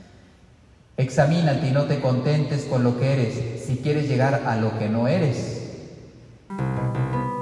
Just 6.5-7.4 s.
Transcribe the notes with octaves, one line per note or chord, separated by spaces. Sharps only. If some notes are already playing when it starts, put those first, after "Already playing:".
Already playing: G3
C2
B2
C2
B3